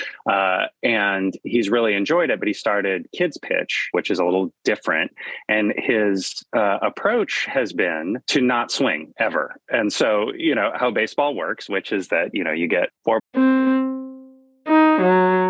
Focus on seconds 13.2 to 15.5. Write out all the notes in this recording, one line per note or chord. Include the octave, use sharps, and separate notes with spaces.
C4
D#4
F#3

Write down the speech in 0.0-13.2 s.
Uh, and he's really enjoyed it. But he started kids pitch, which is a little different, and his uh, approach has been to not swing ever. And so you know how baseball works, which is that you know you get four